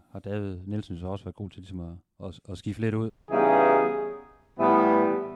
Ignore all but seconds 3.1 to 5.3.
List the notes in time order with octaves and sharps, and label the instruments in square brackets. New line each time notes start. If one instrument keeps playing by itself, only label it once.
[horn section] C#3 E3 G3 B3 D#4 G#4
A2 E3 G3 B3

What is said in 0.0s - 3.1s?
har David Nielsen så også været god til ligesom at, at, at skifte lidt ud